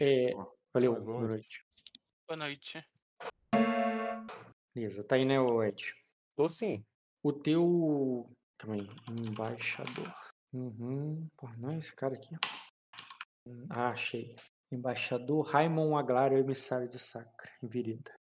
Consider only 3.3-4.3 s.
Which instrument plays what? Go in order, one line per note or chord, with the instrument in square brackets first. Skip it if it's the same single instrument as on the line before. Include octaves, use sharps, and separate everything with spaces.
[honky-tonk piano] A3 A#3 C#5 F5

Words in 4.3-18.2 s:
Beleza, tá aí, né, Ed? Tô sim. O teu. Calma aí, embaixador. Uhum. Pô, não é esse cara aqui. Ah, achei. Embaixador Raimon Aglário, emissário de Sacra, em Virida.